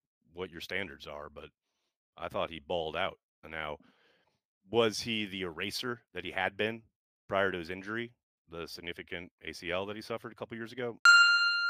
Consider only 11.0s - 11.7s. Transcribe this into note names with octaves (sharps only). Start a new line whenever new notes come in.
F6